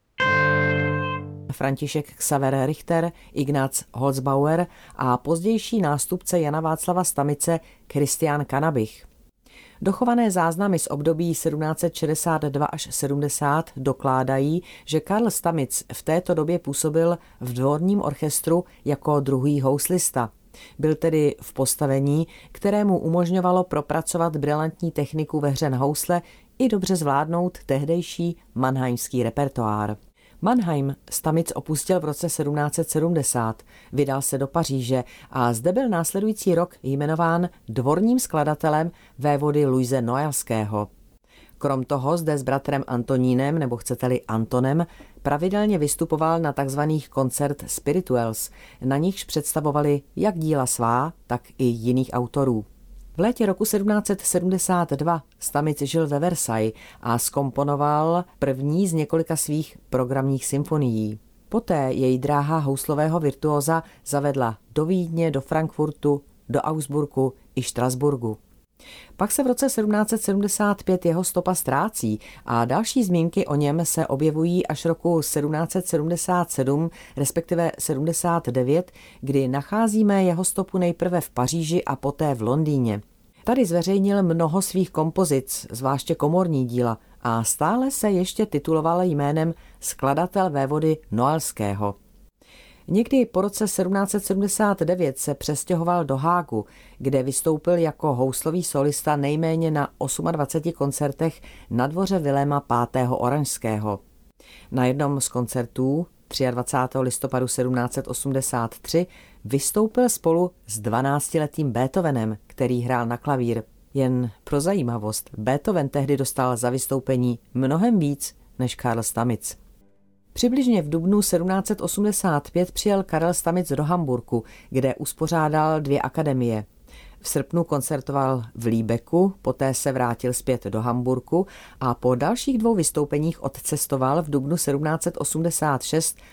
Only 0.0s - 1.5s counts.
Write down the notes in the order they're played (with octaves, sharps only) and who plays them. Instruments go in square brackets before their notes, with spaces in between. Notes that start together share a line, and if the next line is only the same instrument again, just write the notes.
[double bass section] G2 D3 [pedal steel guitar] C5